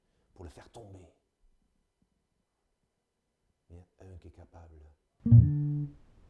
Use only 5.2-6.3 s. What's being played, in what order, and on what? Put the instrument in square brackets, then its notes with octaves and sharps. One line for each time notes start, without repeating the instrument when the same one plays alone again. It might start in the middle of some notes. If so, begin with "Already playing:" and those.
[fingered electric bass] A#3
A#2
F2
D3